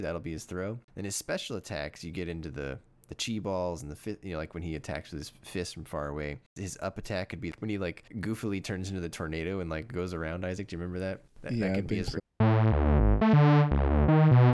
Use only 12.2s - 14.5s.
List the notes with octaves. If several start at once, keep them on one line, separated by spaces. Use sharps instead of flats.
A2
D2
D2
G#1
A3
D3
C#2
D2
D#3
B2